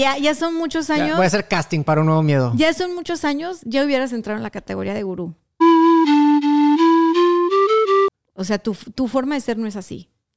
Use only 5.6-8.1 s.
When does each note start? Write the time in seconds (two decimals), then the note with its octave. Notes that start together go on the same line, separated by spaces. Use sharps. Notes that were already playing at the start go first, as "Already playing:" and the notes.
Already playing: E4
6.06 D4
6.42 D4
6.77 E4
7.14 F4
7.50 G4
7.68 A4
7.86 G4